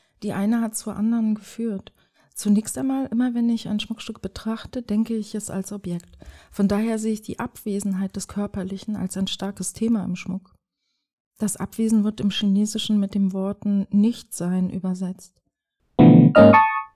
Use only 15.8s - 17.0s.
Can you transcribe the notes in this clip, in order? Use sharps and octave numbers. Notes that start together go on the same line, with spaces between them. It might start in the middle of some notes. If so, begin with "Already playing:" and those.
B2 D3 E3 F3 A3 B3
G#2 A#3 C#4 D#4 D#5 F6
A5 C#6 D#6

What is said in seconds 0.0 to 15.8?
Die eine hat zur anderen geführt. Zunächst einmal, immer wenn ich ein Schmuckstück betrachte, denke ich es als Objekt. Von daher sehe ich die Abwesenheit des Körperlichen als ein starkes Thema im Schmuck. Das Abwesen wird im Chinesischen mit den Worten Nichtsein übersetzt.